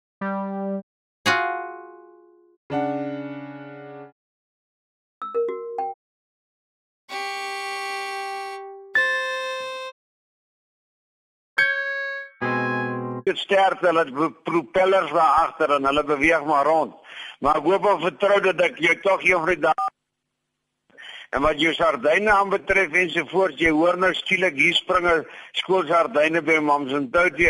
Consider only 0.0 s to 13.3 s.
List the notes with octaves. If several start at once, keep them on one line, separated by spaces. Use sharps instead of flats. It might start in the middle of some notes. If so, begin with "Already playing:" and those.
G3
F4 F#4 G#4
C#3 D4 F#5
E6
A#4
F#4
G5
G4 C#6
C5 A6
C#5 G6 G#6 C#7
B2 G#3 C4 G#5